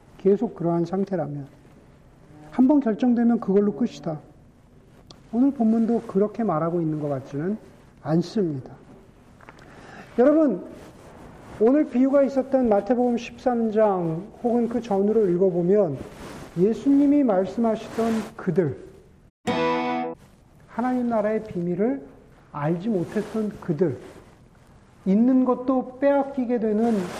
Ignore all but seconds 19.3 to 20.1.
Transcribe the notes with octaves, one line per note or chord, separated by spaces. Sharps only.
E3 B3 B4 A5